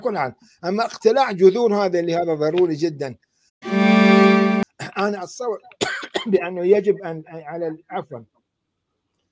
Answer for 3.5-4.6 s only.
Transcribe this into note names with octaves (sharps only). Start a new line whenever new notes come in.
G3 A3 G4